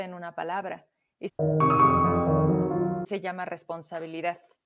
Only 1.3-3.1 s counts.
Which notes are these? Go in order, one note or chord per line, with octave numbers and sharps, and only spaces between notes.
D#3
C3 C#6
D#6
F2 C#6
F2
D#3
F#3
F4